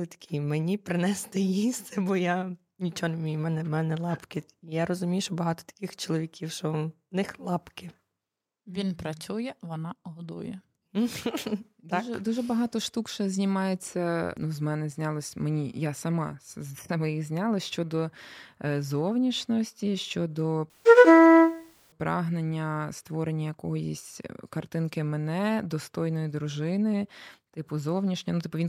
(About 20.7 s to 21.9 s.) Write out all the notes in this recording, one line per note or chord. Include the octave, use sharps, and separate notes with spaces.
A#4
B4
E4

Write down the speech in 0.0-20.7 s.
і такий мені принести їсти, бо я нічого не вмію, в мене, в мене лапки. Я розумію, що багато таких чоловіків, що в них лапки. Він працює, вона годує. Так. Дуже, дуже багато штук ще знімається. Ну, з мене знялось мені, я сама з себе їх зняла щодо е, зовнішності, щодо